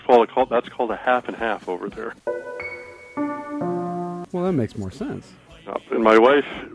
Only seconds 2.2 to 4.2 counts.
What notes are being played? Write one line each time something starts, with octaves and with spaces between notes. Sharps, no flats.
B4
C#7
D4
F3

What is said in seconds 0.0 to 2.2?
Call it, call, that's called a half and half over there.